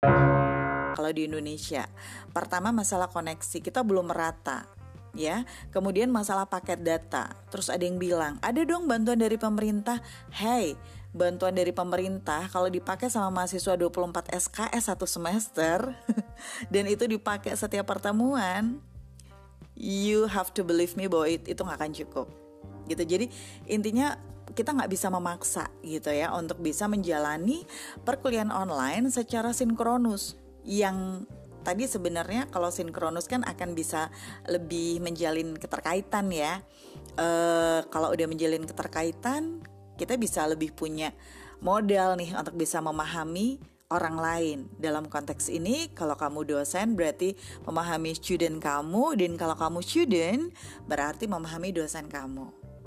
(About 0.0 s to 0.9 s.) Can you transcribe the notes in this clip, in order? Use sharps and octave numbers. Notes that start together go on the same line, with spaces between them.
C#2 C#3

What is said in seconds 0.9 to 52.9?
kalau di Indonesia. Pertama masalah koneksi, kita belum merata ya. Kemudian masalah paket data. Terus ada yang bilang, "Ada dong bantuan dari pemerintah." Hey, bantuan dari pemerintah kalau dipakai sama mahasiswa 24 SKS satu semester dan itu dipakai setiap pertemuan, you have to believe me bahwa itu nggak akan cukup. Gitu. Jadi intinya kita nggak bisa memaksa gitu ya untuk bisa menjalani perkuliahan online secara sinkronus yang tadi sebenarnya kalau sinkronus kan akan bisa lebih menjalin keterkaitan ya. E, kalau udah menjalin keterkaitan, kita bisa lebih punya modal nih untuk bisa memahami orang lain. Dalam konteks ini, kalau kamu dosen berarti memahami student kamu, dan kalau kamu student berarti memahami dosen kamu.